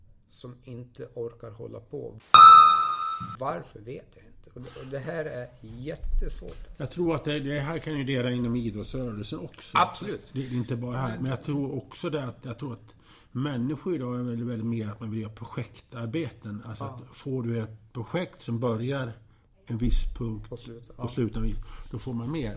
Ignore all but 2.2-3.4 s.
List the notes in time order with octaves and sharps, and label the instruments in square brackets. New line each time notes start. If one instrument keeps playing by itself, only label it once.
[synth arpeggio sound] D#6 [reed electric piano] E6